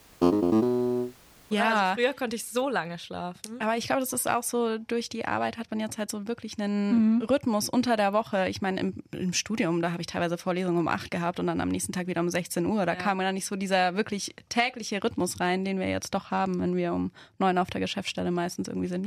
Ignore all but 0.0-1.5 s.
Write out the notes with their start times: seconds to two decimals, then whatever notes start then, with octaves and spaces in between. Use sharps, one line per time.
0.21 F2
0.31 G#2
0.42 F2
0.52 A2
0.62 B2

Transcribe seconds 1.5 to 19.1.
Ja. Also früher konnte ich so lange schlafen. Aber ich glaube, das ist auch so, durch die Arbeit hat man jetzt halt so wirklich einen Rhythmus unter der Woche. Ich meine, im, im Studium, da habe ich teilweise Vorlesungen um acht gehabt und dann am nächsten Tag wieder um 16 Uhr. Da kam mir dann nicht so dieser wirklich tägliche Rhythmus rein, den wir jetzt doch haben, wenn wir um neun auf der Geschäftsstelle meistens irgendwie sind.